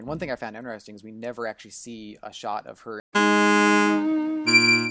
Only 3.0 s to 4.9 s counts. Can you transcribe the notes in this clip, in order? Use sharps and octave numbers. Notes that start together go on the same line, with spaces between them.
G#3 D#4
A#2 D7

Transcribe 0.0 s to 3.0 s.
And one thing I found interesting is we never actually see a shot of her